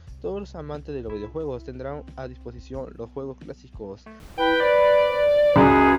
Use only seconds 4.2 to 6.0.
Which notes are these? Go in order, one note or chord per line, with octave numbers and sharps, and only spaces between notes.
E4 B4 G5
C5 D5
C#2 F#2 F#4 G#4